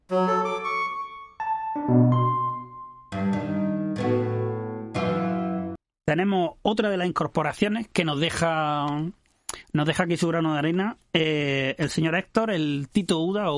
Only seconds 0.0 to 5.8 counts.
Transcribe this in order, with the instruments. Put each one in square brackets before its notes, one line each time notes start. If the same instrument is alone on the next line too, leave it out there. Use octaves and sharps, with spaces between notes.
[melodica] F#3
A4
D6
C#6
[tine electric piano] A5
D4
B2
C6
[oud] G2
D#3
A2 B3 F#4
F#2 E3 F4